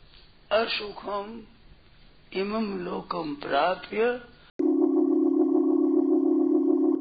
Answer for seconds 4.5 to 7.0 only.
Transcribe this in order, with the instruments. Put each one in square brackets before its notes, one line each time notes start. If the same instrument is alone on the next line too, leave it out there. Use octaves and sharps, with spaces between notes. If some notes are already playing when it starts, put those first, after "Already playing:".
[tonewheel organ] C#4 D#4 F4 F#4